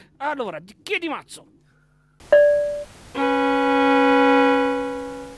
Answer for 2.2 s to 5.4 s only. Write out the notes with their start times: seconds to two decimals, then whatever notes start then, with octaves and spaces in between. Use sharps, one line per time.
2.32 D5
3.15 C#4 B4